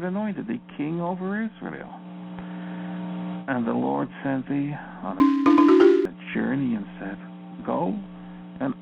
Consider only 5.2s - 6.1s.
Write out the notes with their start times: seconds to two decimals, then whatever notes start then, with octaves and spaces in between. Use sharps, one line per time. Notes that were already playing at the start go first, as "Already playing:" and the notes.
Already playing: C#4 D#4
5.46 D4 E4
5.58 D4 E4
5.68 E4 F#4
5.80 F4 G4